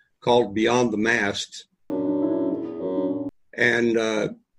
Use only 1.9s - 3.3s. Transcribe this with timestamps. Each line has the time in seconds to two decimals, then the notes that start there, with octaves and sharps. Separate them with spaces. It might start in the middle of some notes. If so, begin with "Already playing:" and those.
Already playing: F#2 C#4 D4
2.06 D4
2.22 E4
2.28 D4
2.50 E2 E4
2.80 F#2
2.95 D4
3.10 C#4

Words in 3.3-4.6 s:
And uh,